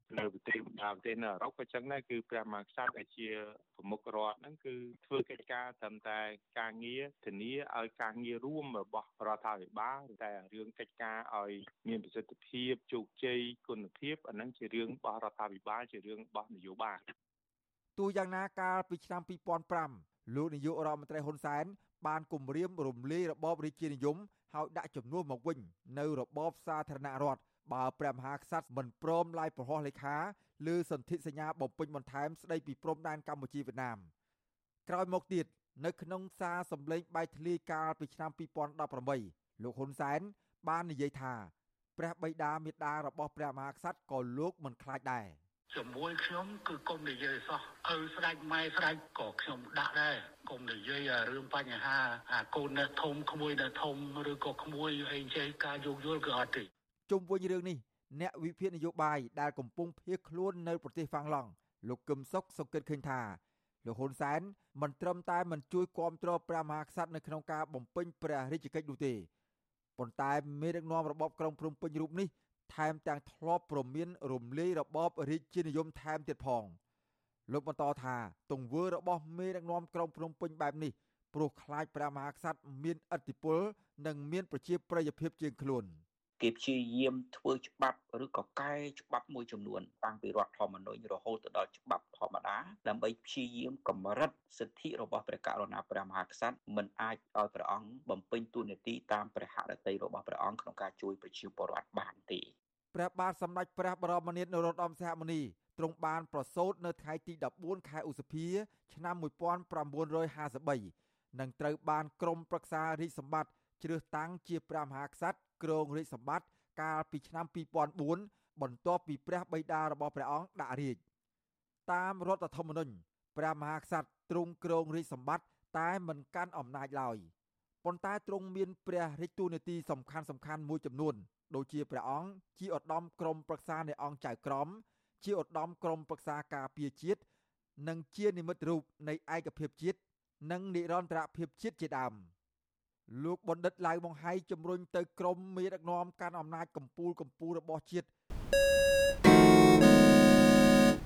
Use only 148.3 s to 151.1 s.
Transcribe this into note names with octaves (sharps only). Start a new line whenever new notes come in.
C#5
D#3 F3 A3 F#4 F#5
G#3 B3 C#5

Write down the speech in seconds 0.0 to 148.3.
នៅប្រទេសតាមប្រទេសនៅអឺរ៉ុបក៏ចឹងដែរគឺព្រះមហាក្សត្រដែលជាប្រមុខរដ្ឋហ្នឹងគឺធ្វើកិច្ចការត្រឹមតែការងារធានាឲ្យការងាររួមរបស់រដ្ឋាភិបាលតែរឿងកិច្ចការឲ្យមានប្រសិទ្ធភាពជោគជ័យគុណភាពអាហ្នឹងជារឿងរបស់រដ្ឋាភិបាលជារឿងរបស់នយោបាយទោះយ៉ាងណាកាលពីឆ្នាំ 2005លោកនាយករដ្ឋមន្ត្រីហ៊ុនសែន បានគម្រាមរំលាយរបបរាជានិយមហើយដាក់ជំនួសមកវិញនៅរបបសាធារណរដ្ឋបើព្រះមហាក្សត្រមិនព្រមឡាយប្រហោះលេខាលើសន្ធិសញ្ញាបំពេញបន្ថែមស្ដីពីព្រំដែនកម្ពុជាវៀតណាមក្រោយមកទៀតនៅក្នុងសារសម្លេងបែកធ្លាយកាលពីឆ្នាំ 2018លោកហ៊ុនសែន បាននិយាយថាព្រះបិតាមេដារបស់ព្រះមហាក្សត្រក៏លោកមិនខ្លាចដែរជាមួយខ្ញុំគឺកុំនិយាយសោះឪស្ដេចម៉ែស្ដេចក៏ខ្ញុំដាក់ដែរកុំនិយាយរឿងបញ្ហាអាកូនអ្នកធំក្មួយអ្នកធំឬក៏ក្មួយអីចេះការយោគយល់គឺអត់ទេជុំវិញរឿងនេះអ្នកវិភាគនយោបាយដែលកំពុងភៀសខ្លួននៅប្រទេសហ្វាំងឡង់លោកកឹមសុខសង្កេតឃើញថាលោកហ៊ុនសែនមិនត្រឹមតែមិនជួយគាំទ្រព្រះមហាក្សត្រនៅក្នុងការបំពេញព្រះរាជកិច្ចនោះទេប៉ុន្តែមេដឹកនាំរបបក្រុងភ្នំពេញរូបនេះថែមទាំងធ្លាប់ប្រមានរំលាយរបបរាជានិយមថែមទៀតផងលោកបន្តថាទង្វើរបស់មេដឹកនាំក្រុងភ្នំពេញបែបនេះព្រោះខ្លាចព្រះមហាក្សត្រមានឥទ្ធិពលនិងមានប្រជាប្រិយភាពជាងខ្លួន។គេព្យាយាមធ្វើច្បាប់ឬក៏កែច្បាប់មួយចំនួនតាំងពីរដ្ឋធម្មនុញ្ញរហូតទៅដល់ច្បាប់ធម្មតាដើម្បីព្យាយាមកម្រិតសិទ្ធិរបស់ព្រះករុណាព្រះមហាក្សត្រមិនអាចឲ្យព្រះអង្គបំពេញតួនាទីតាមព្រះហឫទ័យរបស់ព្រះអង្គក្នុងការជួយប្រជាពលរដ្ឋបានទេព្រះបាទសម្ដេចព្រះបរមនាថនរោត្តមសីហមុនី ទ្រង់បានប្រសូតនៅថ្ងៃទី14ខែឧសភា ឆ្នាំ1953និងត្រូវបានក្រមប្រឹក្សារាជសម្បត្តិ ជ្រើសតាំងជាព្រះមហាក្សត្រ គ្រងរាជសម្បត្តិកាលពីឆ្នាំ 2004បន្ទាប់ពីព្រះបិតារបស់ព្រះអង្គដាក់រាជ តាមរដ្ឋធម្មនុញ្ញព្រះមហាក្សត្រទ្រង់គ្រងរាជសម្បត្តិតែមិនកាន់អំណាចឡើយប៉ុន្តែទ្រង់មានព្រះរាជទូនាទីសំខាន់សំខាន់មួយចំនួនដូចជាព្រះអង្គជាឧត្តមក្រុមប្រឹក្សានៃអង្គចៅក្រមជាឧត្តមក្រុមប្រឹក្សាការពារជាតិនិងជានិមិត្តរូបនៃឯកភាពជាតិនិងនិរន្តរភាពជាតិជាដើម។លោកបណ្ឌិតឡៅម៉ុងហៃជំរុញទៅក្រមមេដឹកនាំកាន់អំណាចកម្ពុជាកម្ពុជារបស់ជាតិ